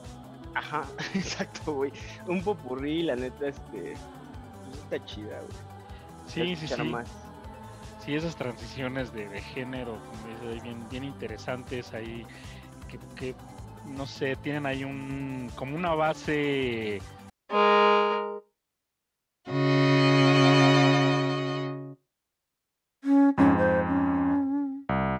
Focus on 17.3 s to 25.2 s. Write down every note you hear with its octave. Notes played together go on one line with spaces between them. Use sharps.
G#3 A#4
C#3 F#4 D#5
C#4
F2 G#2 C#4
C5
C#4
C2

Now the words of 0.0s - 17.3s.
Ajá, exacto, güey. Un popurrí, la neta, este. está chida, güey. Sí, sí, sí. más. Sí, esas transiciones de, de género, bien, bien interesantes ahí, que, que, no sé, tienen ahí un, como una base